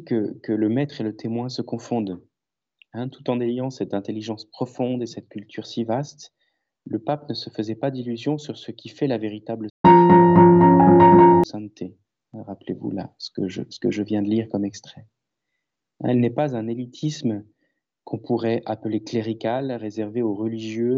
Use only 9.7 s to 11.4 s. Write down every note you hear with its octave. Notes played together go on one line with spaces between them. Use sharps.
F3 A#5
F3 A#5
F3 A#5
C#4 A#5
G#5
F3
A#5
F3
A#5